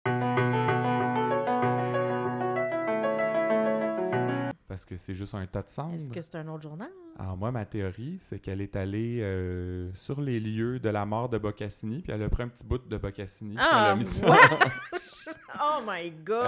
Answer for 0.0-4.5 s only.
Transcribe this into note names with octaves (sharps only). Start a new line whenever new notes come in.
B2
B3
B2
A4
B2
B3
B2
A4
C#5
B3
B2
F#4
C#5
B3
B2
F#4
E5
E4
A3
C#5
E5
E4
A3
C#5
E4
F#3
B2
C#4